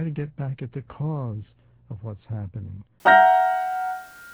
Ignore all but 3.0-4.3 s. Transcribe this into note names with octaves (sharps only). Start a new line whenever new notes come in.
E5 F#5 A#5 F6 G6 A#6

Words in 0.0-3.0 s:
to get back at the cause of what's happening,